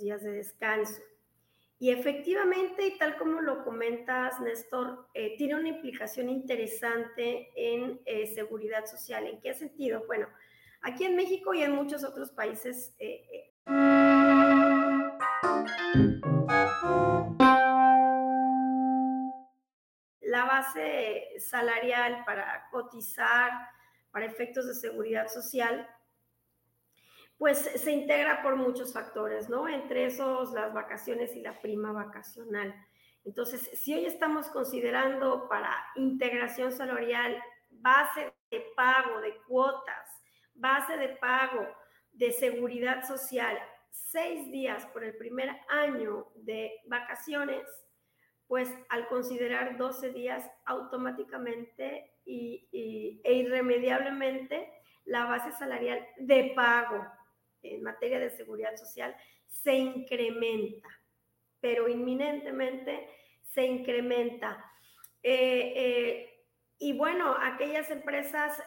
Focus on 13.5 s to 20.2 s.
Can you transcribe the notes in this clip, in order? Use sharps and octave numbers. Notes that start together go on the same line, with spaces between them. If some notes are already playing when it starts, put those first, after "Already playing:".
C#4 E5
C5 D#5 F#5 G5 A#5 B5
A3 D4 F4 F#4 D5 D#5
F5 A#5 F#6 G#6 C7
F4 A5 D#6 G6 A6
G1 G#2 C3 C4 G6
C3 D#3 C#5
G2 F#5 G#5 D#6 G#6
E6
D2 F4
A2 E3
C4 G5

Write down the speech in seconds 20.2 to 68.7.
la base salarial para cotizar para efectos de seguridad social, pues se integra por muchos factores, ¿no? Entre esos las vacaciones y la prima vacacional. Entonces, si hoy estamos considerando para integración salarial base de pago de cuotas, base de pago de seguridad social, seis días por el primer año de vacaciones, pues al considerar 12 días automáticamente y, e irremediablemente la base salarial de pago en materia de seguridad social se incrementa, pero inminentemente se incrementa. Eh, eh, y bueno, aquellas empresas